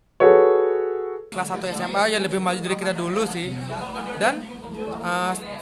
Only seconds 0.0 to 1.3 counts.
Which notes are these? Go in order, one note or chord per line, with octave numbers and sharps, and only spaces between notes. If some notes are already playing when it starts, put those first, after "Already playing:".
F#4 G#4 A4 B4 C#5